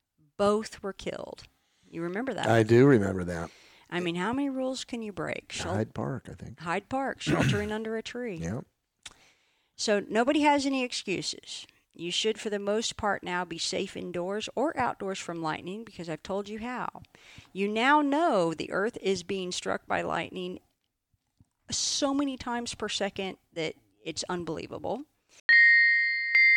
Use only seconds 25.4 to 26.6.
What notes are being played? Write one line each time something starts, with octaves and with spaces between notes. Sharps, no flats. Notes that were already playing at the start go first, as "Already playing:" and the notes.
A#6 C7
C7